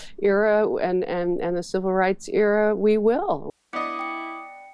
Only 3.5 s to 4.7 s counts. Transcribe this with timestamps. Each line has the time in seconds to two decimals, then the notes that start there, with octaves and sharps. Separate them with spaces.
3.73 B3 D4 E4 D#5 D6 D#6 C#7
3.99 G5 C#7